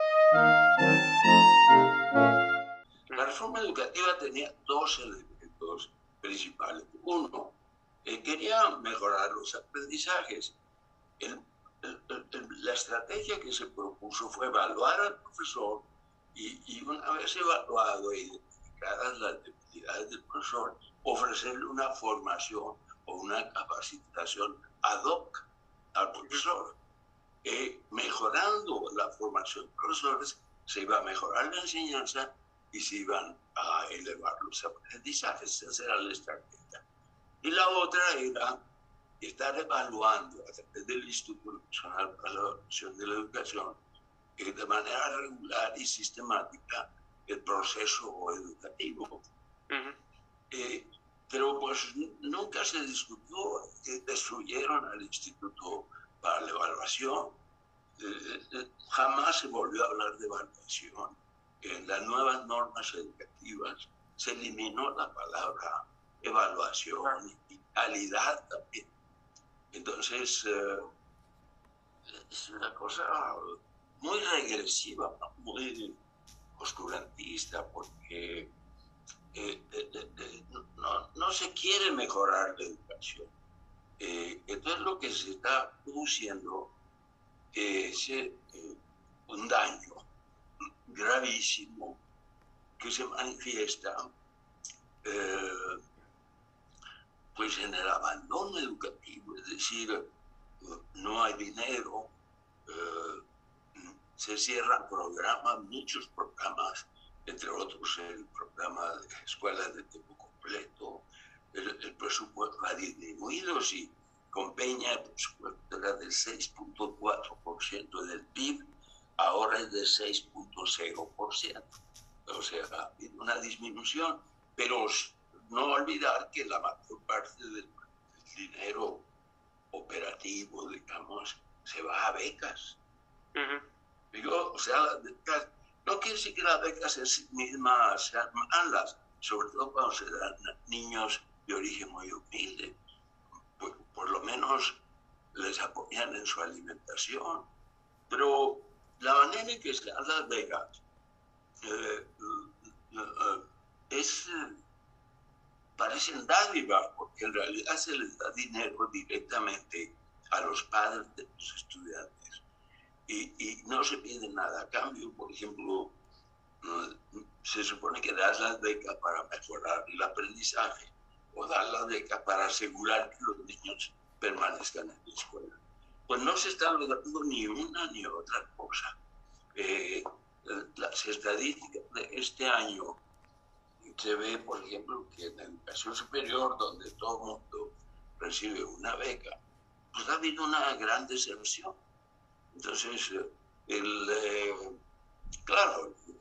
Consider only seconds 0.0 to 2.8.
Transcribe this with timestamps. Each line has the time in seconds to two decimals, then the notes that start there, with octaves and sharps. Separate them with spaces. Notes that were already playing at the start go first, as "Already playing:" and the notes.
Already playing: D#5
0.33 D#3 A#3 D#4 F5
0.78 D#3 F#3 C4 A5
1.23 F3 A3 C4 D#4 A#5
1.67 C3 D#3 A3 F5
2.13 A#2 A3 C#4 F5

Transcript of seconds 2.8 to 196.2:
La reforma educativa tenía dos elementos principales. Uno, eh, quería mejorar los aprendizajes. la estrategia que se propuso fue evaluar al profesor y, y una vez evaluado e identificadas las debilidades del profesor, ofrecerle una formación o una capacitación ad hoc al profesor. Eh, mejorando la formación de profesores, se iba a mejorar la enseñanza y se iban a elevar los aprendizajes. Esa era la estrategia. Y la otra era estar evaluando a través del Instituto Nacional para la Evaluación de la Educación de manera regular y sistemática el proceso educativo. eh, pero pues nunca se discutió, eh, destruyeron al Instituto para la Evaluación, eh, eh, jamás se volvió a hablar de evaluación. En las nuevas normas educativas se eliminó la palabra evaluación y calidad también. Entonces, es una cosa muy regresiva, muy oscurantista, porque eh, no, no, se quiere mejorar la educación. Eh, entonces lo que se está produciendo es eh, un daño gravísimo que se manifiesta eh, pues en el abandono educativo, es decir, no hay dinero, eh, se cierran programas, muchos programas, entre otros el programa de escuelas de tiempo completo, el, presupuesto ha disminuido, sí, con Peña el presupuesto era del 6.4% del PIB, ahora es del 6 0,0%. O sea, una disminución, pero no olvidar que la mayor parte del dinero operativo, digamos, se va a becas. Uh -huh. O sea, becas, no quiere decir que las becas en sí mismas sean malas, sobre todo cuando se dan niños de origen muy humilde. Por, por lo menos les apoyan en su alimentación. Pero la manera en que se dan las becas eh, eh, es, parecen dádivas, porque en realidad se les da dinero directamente a los padres de los estudiantes y, no se pide nada a cambio. Por ejemplo, se supone que das las becas para mejorar el aprendizaje o das las becas para asegurar que los niños permanezcan en la escuela. Pues no se está logrando ni una ni otra cosa. Eh, las estadísticas de este año se ve, por ejemplo, que en la educación superior, donde todo el mundo recibe una beca, pues ha habido una gran deserción. Entonces, el, eh, claro,